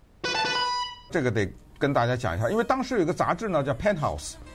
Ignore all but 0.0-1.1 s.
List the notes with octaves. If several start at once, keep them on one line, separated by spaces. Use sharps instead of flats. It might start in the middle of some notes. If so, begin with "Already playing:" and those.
B4
A5
B4
B5